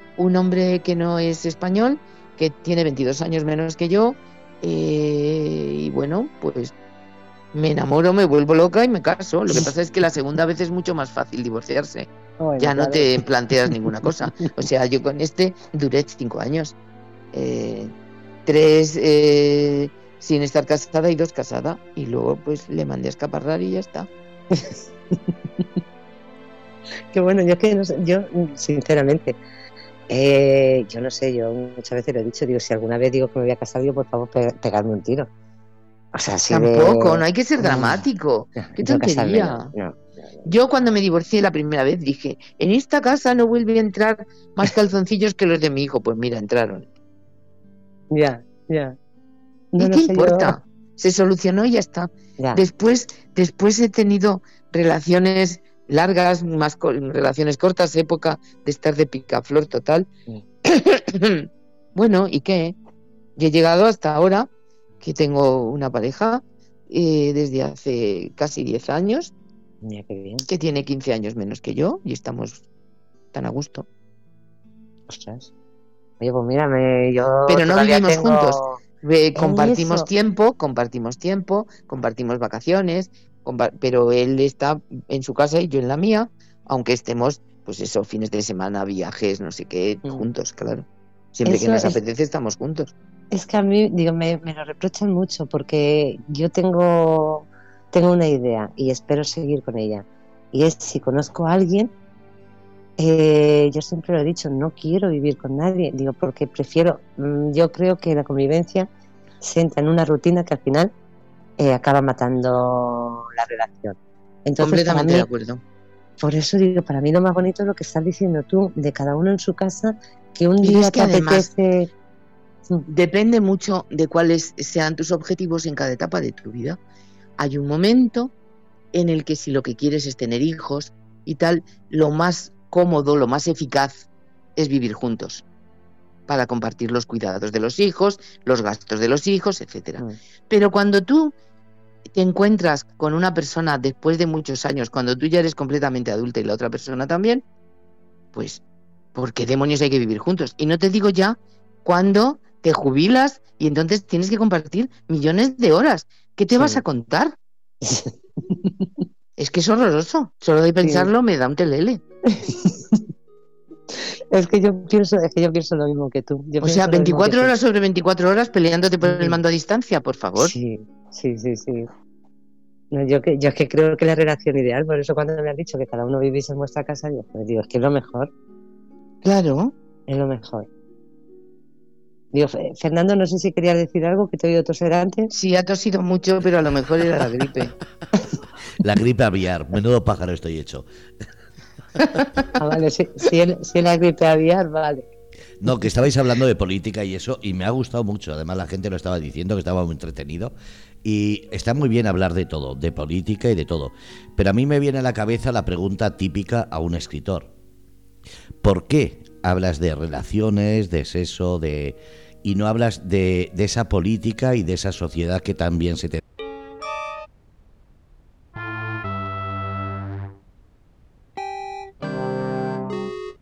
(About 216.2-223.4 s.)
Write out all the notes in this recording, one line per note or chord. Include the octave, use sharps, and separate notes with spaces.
C#4 A4
D5 D#5 A5 D6 D#6
A2 F4
G2 E5
G4 G5 G#5
C3 D#3 G3 D4 D5 G6
F#4 G#4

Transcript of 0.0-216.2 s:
un hombre que no es español, que tiene 22 años menos que yo, eh, y bueno, pues me enamoro, me vuelvo loca y me caso. Lo que pasa es que la segunda vez es mucho más fácil divorciarse. ya no te planteas ninguna cosa. O sea, yo con este duré cinco años. Eh, tres eh, sin estar casada y dos casada. Y luego pues le mandé a escaparrar y ya está. Qué bueno, yo que no sé, yo sinceramente eh, yo no sé, yo muchas veces lo he dicho, digo, si alguna vez digo que me voy a casar, digo, por favor, pegarme un tiro. O sea, Tampoco, no hay que ser dramático. Qué tontería. Yo cuando me divorcié la primera vez dije, en esta casa no vuelve a entrar más calzoncillos que los de mi hijo. Pues mira, entraron. Ya, ya. ¿Y qué importa? Se solucionó y ya está. Después, después he tenido relaciones largas, más relaciones cortas, época de estar de picaflor total. bueno, ¿y qué? Yo he llegado hasta ahora que tengo una pareja eh, desde hace casi 10 años, que tiene 15 años menos que yo y estamos tan a gusto. Ostras. Oye, pues mírame, yo. Pero no vivimos juntos. compartimos tiempo, compartimos tiempo, compartimos vacaciones, pero él está en su casa y yo en la mía, aunque estemos pues eso, fines de semana, viajes, no sé qué, mm. juntos, claro. Siempre que nos apetece estamos juntos. Es que a mí, digo, me, lo reprochan mucho porque yo tengo, tengo una idea y espero seguir con ella. Y es si conozco a alguien, eh, yo siempre lo he dicho, no quiero vivir con nadie, digo, porque prefiero, mm, yo creo que la convivencia se entra en una rutina que al final eh, acaba matando la relación. Entonces, Completamente de acuerdo. Por eso digo, para mí lo más bonito es lo que estás diciendo tú, de cada uno en su casa, que un día que te apetece... Depende mucho de cuáles sean tus objetivos en cada etapa de tu vida. Hay un momento en el que si lo que quieres es tener hijos y tal, lo más cómodo, lo más eficaz es vivir juntos para compartir los cuidados de los hijos, los gastos de los hijos, etcétera. Mm. Pero cuando tú te encuentras con una persona después de muchos años, cuando tú ya eres completamente adulta y la otra persona también, pues, ¿por qué demonios hay que vivir juntos? Y no te digo ya cuando te jubilas y entonces tienes que compartir millones de horas. ¿Qué te vas a contar? es que es horroroso. Solo de pensarlo me da un telele. Es que yo pienso, es que yo pienso lo mismo que tú. o sea, 24 horas sobre 24 horas peleándote por el mando a distancia, por favor. Sí, sí, sí, sí. yo, que, yo es que creo que la relación ideal, por eso cuando me has dicho que cada uno vivís en vuestra casa, yo pues digo, es que es lo mejor. Claro. Es lo mejor. Digo, Fernando, no sé si querías decir algo que te he oído toser antes. Sí, ha tosido mucho, pero a lo mejor era la gripe. la gripe aviar, menudo pájaro estoy hecho. Ah, vale, si, si, la gripe aviar, vale. No, que estabais hablando de política y eso, y me ha gustado mucho. Además, la gente lo estaba diciendo, que estaba muy entretenido. Y está muy bien hablar de todo, de política y de todo. Pero a mí me viene a la cabeza la pregunta típica a un escritor. ¿Por qué hablas de relaciones, de sexo, de... y no hablas de, de esa política y de esa sociedad que también se te